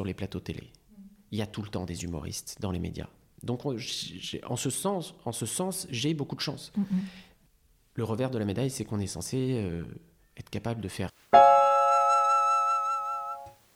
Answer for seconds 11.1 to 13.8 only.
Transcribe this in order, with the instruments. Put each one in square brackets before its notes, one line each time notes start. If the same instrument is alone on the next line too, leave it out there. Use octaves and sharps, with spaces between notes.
[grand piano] C#5 F5 G#5 [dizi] E6